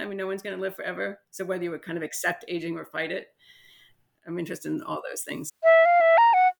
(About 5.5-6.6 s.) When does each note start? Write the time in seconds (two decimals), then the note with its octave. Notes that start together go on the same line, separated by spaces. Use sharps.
5.64 E5
5.85 F5
6.01 E5
6.18 A#5
6.34 F#5